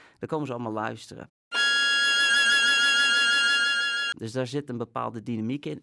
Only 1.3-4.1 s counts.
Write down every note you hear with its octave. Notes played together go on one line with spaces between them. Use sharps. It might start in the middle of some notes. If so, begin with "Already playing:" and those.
F6 G#6